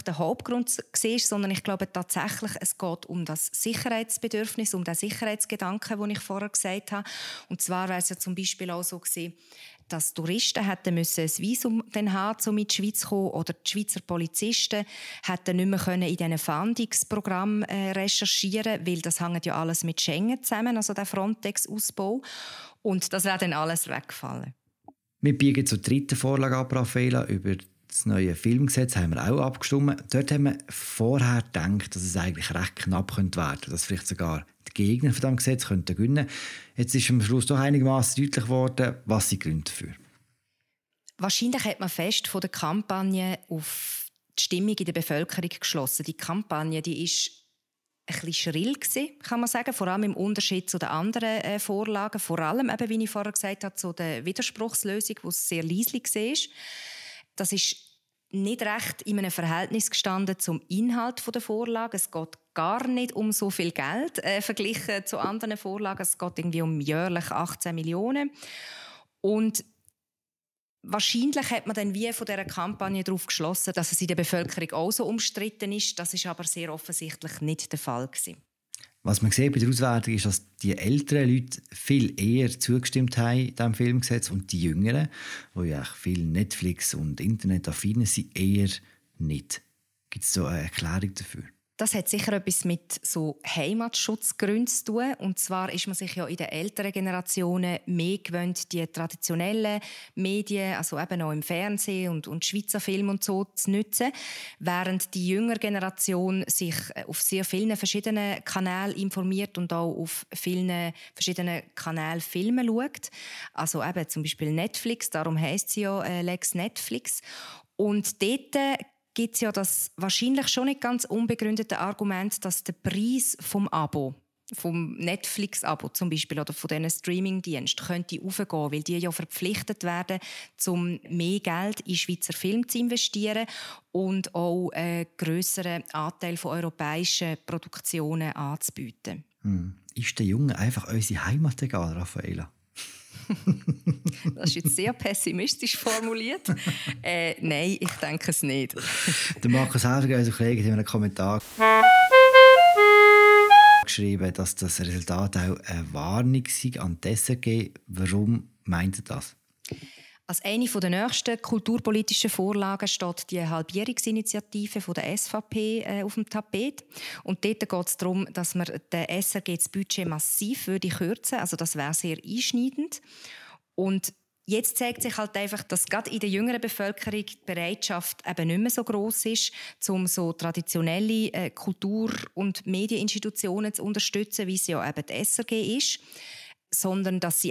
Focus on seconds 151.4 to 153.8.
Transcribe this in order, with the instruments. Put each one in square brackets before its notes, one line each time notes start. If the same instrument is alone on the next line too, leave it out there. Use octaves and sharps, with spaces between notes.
[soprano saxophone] A3
F#5
C5
C5
F5
G#4
G#5